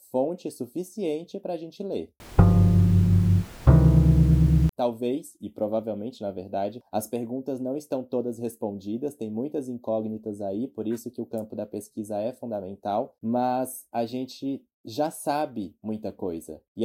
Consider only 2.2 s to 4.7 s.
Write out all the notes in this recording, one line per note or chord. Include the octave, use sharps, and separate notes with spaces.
F#1 G2 F3
C#2 C3 D#3 E3